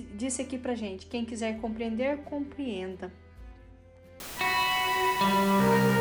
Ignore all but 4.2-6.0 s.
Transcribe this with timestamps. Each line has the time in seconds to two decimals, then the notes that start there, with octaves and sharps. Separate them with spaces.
4.41 F#4 B5
5.21 G3
5.59 C2 A#4